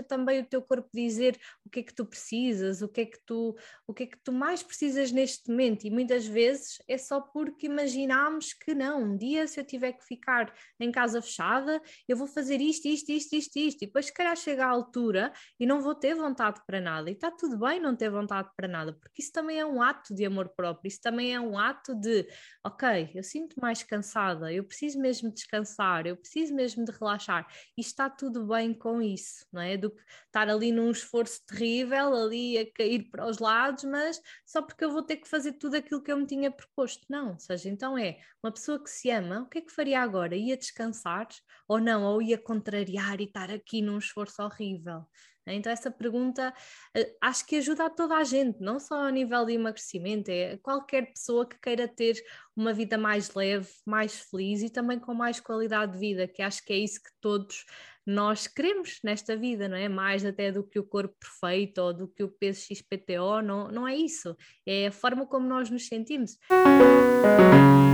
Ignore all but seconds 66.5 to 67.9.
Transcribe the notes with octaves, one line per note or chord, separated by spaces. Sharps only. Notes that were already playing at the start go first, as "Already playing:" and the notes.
Already playing: F#4
C#4
B3
G#3
F#3
C#3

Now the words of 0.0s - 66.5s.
também o teu corpo dizer o que é que tu precisas, o que é que tu, o que é que tu mais precisas neste momento, e muitas vezes é só porque imaginamos que não, um dia se eu tiver que ficar em casa fechada, eu vou fazer isto, isto, isto, isto, isto, e depois se calhar chega à altura e não vou ter vontade para nada, e está tudo bem não ter vontade para nada, porque isso também é um ato de amor próprio, isso também é um ato de, ok, eu sinto mais cansado cansada, eu preciso mesmo descansar, eu preciso mesmo de relaxar, e está tudo bem com isso, não é? Do que estar ali num esforço terrível, ali a cair para os lados, mas só porque eu vou ter que fazer tudo aquilo que eu me tinha proposto. Não, ou seja, então é uma pessoa que se ama, o que é que faria agora? Ia descansar ou não? Ou ia contrariar e estar aqui num esforço horrível? Né? Então, essa pergunta eh, acho que ajuda a toda a gente, não só a nível de emagrecimento, é qualquer pessoa que queira ter uma vida mais leve, mais feliz e também com mais qualidade de vida, que acho que é isso que todos nós queremos nesta vida, não é? Mais até do que o corpo perfeito ou do que o peso XPTO, não, não é isso. É a forma como nós nos sentimos.